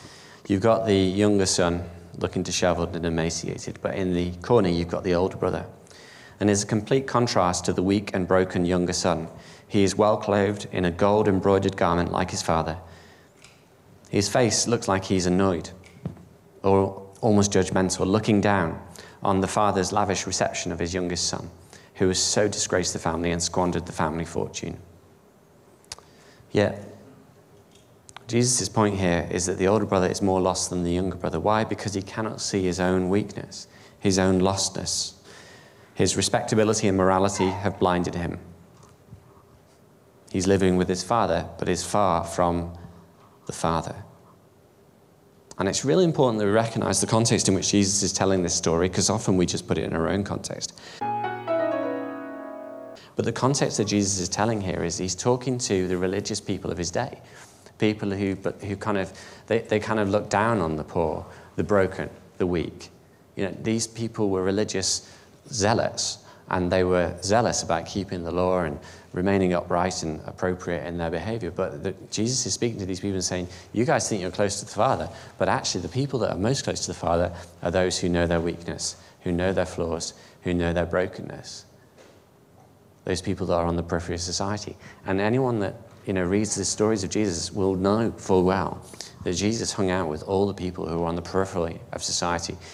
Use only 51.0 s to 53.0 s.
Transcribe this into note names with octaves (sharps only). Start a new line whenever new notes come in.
A#2 G#4 G#5
F#4 F#5
E4 E5
D#4 D#5
C#4 C#5
B4